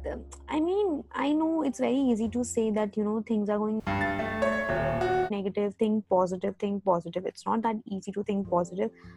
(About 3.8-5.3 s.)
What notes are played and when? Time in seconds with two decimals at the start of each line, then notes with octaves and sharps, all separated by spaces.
3.87 G2
4.01 A6
4.19 A3
4.42 C#5
4.69 D#1
5.01 F#4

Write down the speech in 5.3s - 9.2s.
negative think positive think positive it's not that easy to think positive